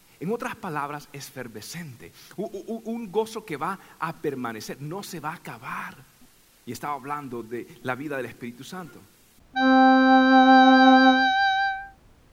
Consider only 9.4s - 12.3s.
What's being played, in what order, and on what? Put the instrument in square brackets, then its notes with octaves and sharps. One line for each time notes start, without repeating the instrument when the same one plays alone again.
[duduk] C4 [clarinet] G5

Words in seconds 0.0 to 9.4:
En otras palabras, efervescente. Un gozo que va a permanecer, no se va a acabar. Y estaba hablando de la vida del Espíritu Santo.